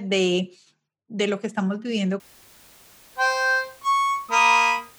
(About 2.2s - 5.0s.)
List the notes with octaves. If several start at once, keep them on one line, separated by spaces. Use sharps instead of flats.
C5 G5
C#6
A#3 B5 D#6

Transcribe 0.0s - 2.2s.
de, de lo que estamos viviendo